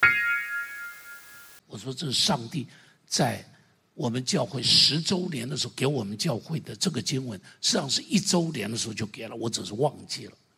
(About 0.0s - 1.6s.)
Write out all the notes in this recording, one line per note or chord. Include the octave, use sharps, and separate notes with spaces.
F6 G#6 A#6 C7 C#7 D#7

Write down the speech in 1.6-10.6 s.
我说这是上帝在。我们教会十周年的时候给我们教会的这个经文，实际上是一周年的时候就给了，我只是忘记了。